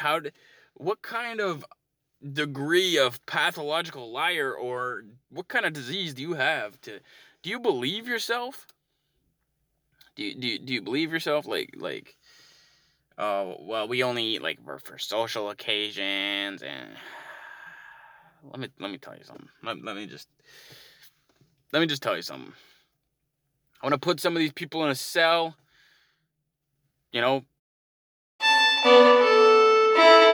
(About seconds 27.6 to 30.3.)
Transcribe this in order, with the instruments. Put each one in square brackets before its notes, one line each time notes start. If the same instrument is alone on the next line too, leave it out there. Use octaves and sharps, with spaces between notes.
[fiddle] A5
B3 D5
A4
E4 A4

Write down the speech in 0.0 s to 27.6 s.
How do, what kind of degree of pathological liar or what kind of disease do you have to do you believe yourself? Do you, do you, do you believe yourself? Like like oh well we only eat like for, for social occasions and let me let me tell you something. Let, let me just let me just tell you something. I want to put some of these people in a cell you know